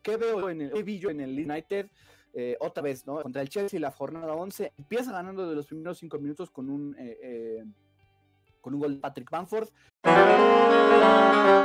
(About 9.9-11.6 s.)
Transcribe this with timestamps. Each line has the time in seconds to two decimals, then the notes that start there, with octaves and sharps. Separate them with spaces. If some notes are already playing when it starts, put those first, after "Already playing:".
10.05 E3 F#3 B3
10.15 F3 G3
10.25 F#3 G#3
10.37 G#3 A#3 C4
10.68 C#4
10.90 A#3
10.99 G3 A3
11.32 G#3
11.44 G3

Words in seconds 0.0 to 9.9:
¿Qué veo en el, vi en el United? Eh, otra vez, ¿no? Contra el Chelsea, la jornada 11, empieza ganando de los primeros 5 minutos con un, eh, eh, con un gol de Patrick Bamford.